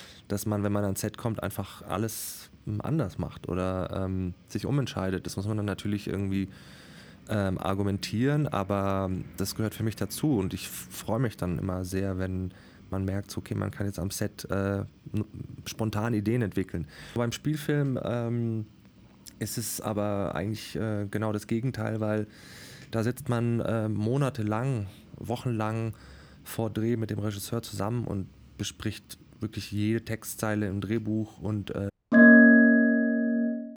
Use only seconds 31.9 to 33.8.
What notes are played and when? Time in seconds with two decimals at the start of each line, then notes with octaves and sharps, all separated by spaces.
32.12 A#3 C#4 D#5 G#6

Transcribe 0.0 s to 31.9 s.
dass man, wenn man ans Set kommt, einfach alles anders macht oder ähm, sich umentscheidet. Das muss man dann natürlich irgendwie ähm, argumentieren, aber das gehört für mich dazu und ich freue mich dann immer sehr, wenn man merkt, okay, man kann jetzt am Set äh, spontan Ideen entwickeln. Beim Spielfilm ähm, ist es aber eigentlich äh, genau das Gegenteil, weil da sitzt man äh, monatelang, wochenlang vor Dreh mit dem Regisseur zusammen und bespricht wirklich jede Textzeile im Drehbuch und äh,